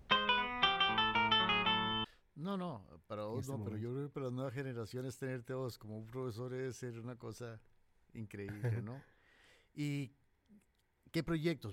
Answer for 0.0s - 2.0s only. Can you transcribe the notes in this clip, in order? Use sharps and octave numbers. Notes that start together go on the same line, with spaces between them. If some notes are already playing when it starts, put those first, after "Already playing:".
G#3 C5
B4
B3
F3 G4
G4
A2
A4
A2 A#4
A4
F#3
G#4
A2 A4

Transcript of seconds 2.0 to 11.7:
No, no, para vos este no, pero yo creo que para las nuevas generaciones tenerte vos como un profesor debe ser una cosa increíble, ¿no? ¿Y qué proyectos?